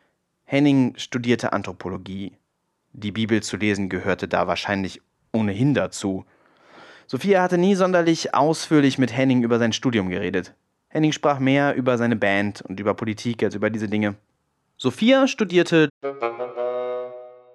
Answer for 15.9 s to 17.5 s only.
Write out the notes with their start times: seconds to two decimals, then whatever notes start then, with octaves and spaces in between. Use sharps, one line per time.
16.04 C#3
16.22 A#2
16.39 B2
16.57 B2